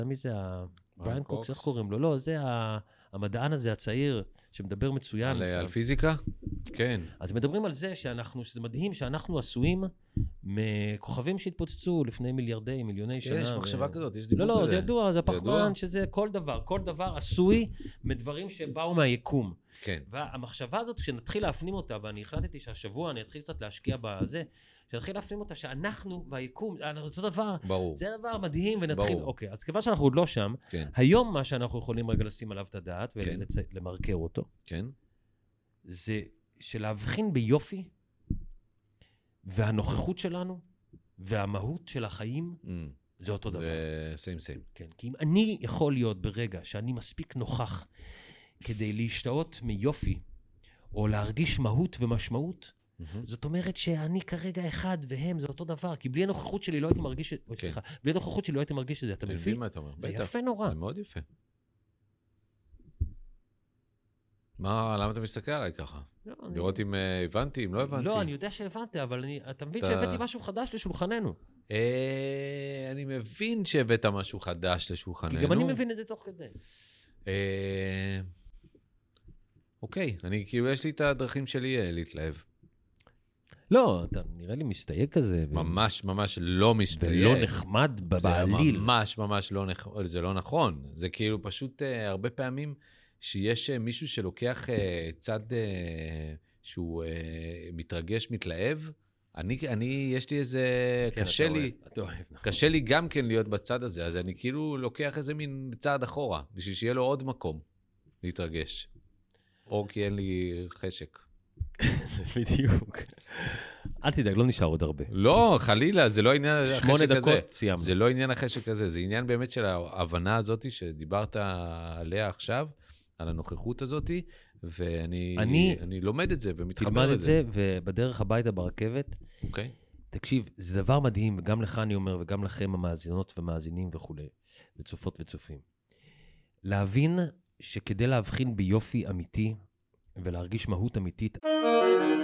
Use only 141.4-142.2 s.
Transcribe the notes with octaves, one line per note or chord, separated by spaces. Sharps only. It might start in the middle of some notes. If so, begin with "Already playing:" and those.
D#4
A#3
F#3
D#3